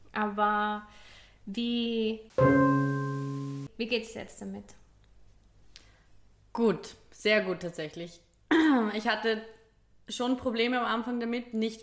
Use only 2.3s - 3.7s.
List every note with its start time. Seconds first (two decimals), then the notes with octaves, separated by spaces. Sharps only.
2.38 C#3 C5